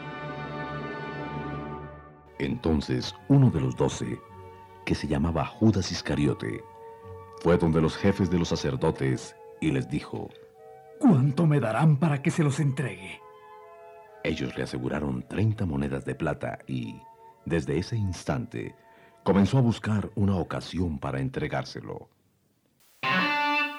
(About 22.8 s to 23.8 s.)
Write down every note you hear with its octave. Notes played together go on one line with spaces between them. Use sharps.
C3
F#3
D4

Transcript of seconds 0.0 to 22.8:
Entonces uno de los doce, que se llamaba Judas Iscariote, fue donde los jefes de los sacerdotes y les dijo, ¿Cuánto me darán para que se los entregue? Ellos le aseguraron 30 monedas de plata y, desde ese instante, comenzó a buscar una ocasión para entregárselo.